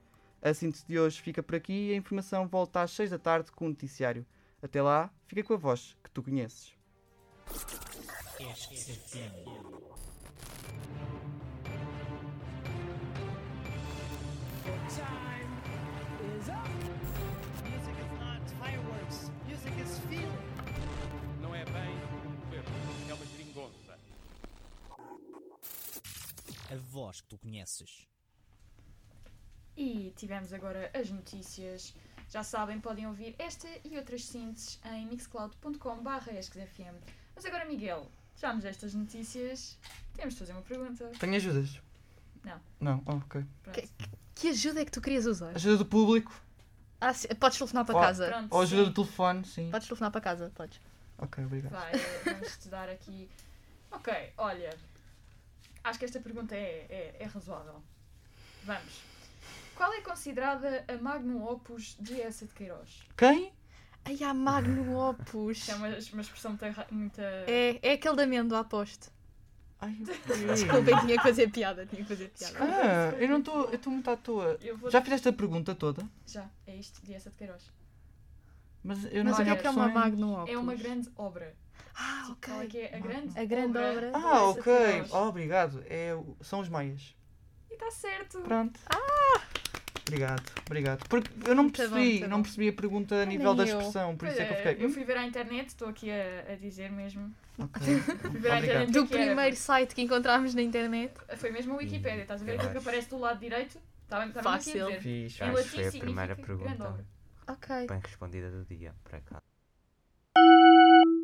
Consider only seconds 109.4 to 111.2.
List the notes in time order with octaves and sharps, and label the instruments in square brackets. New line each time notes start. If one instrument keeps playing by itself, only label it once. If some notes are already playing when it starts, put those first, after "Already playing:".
[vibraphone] E4 [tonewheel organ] F#5